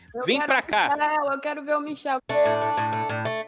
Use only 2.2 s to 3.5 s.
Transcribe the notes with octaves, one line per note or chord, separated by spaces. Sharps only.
A3 D4
A2
A3
A2
A3
A2
A3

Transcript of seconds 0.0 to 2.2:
Eu Vem pra cá. Michel, eu quero ver o Michel.